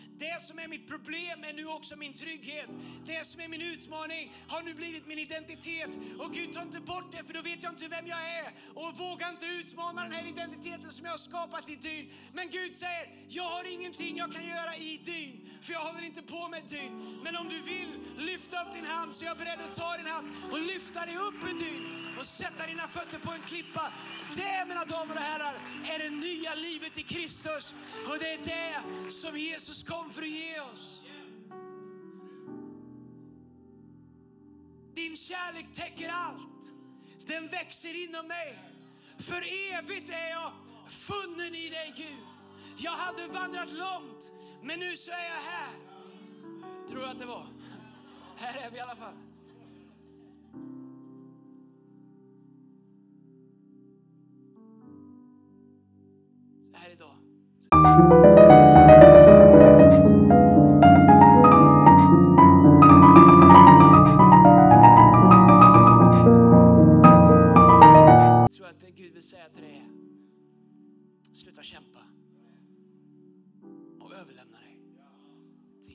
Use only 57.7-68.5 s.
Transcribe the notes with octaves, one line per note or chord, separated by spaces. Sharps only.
D#2 D6
F#5
F3
B4
G#3 D5
D#5
D3 F#5
D#2 F#5
D#5
F3 D5
D5
G#3 D#5
D5
D3 B4
D#5
D5
F#2 D#5
G#3
B3 F5
D3
F#2 F5
F5
G#3 G#5
A#5
B3
D#6
D6
D3
F#2 A#5
F3
F#2 B5
D3
D#6
F#2 D6
B5
F3 D6
D6
F#2 D6
A#5
B5
D3 A#5
D6
B1 D#6
D6
F#3 B5
A#5
D4 F5
F#5
A#2 G#5
A#5
B1 B5
D6
F#3
D#6
D4 D6
D#6
A#2 D6
D#6
F2
A#3
F2
D#3
F2 D#6
A#3
F2 D6
B5
D#3 A#5
D#5
A#2 F#5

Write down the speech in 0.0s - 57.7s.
Det som är mitt problem är nu också min trygghet. Det som är min utmaning har nu blivit min identitet. Och Gud, ta inte bort det, för då vet jag inte vem jag är. Och våga inte utmana den här identiteten som jag har skapat i dyn. Men Gud säger, jag har ingenting jag kan göra i dyn, för jag håller inte på med dyn. Men om du vill lyfta upp din hand så är jag beredd att ta din hand och lyfta dig upp ur dyn och sätta dina fötter på en klippa. Det, mina damer och herrar, är det nya livet i Kristus. Och det är det som Jesus kom för att ge oss. Din kärlek täcker allt. Den växer inom mig. För evigt är jag funnen i dig Gud. Jag hade vandrat långt, men nu så är jag här. Tror jag att det var. Här är vi i alla fall. Så här idag så